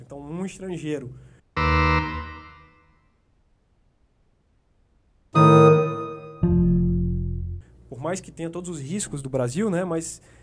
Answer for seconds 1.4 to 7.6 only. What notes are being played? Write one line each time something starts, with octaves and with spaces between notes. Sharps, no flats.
D#2 B4 A#5 C6 D6 E6
A2 D#3 D#6
F1 F3